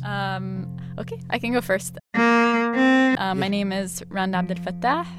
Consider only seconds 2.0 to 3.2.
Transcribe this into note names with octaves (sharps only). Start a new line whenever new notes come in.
A#3
C4